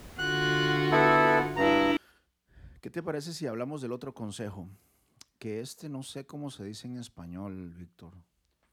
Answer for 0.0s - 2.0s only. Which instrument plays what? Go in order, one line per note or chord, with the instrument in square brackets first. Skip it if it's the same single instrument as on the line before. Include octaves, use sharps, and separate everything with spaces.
[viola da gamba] D3 F4 F#4 [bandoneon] F#6
[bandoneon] B3 E4 A4
[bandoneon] G2 A#5 [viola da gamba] D4 E4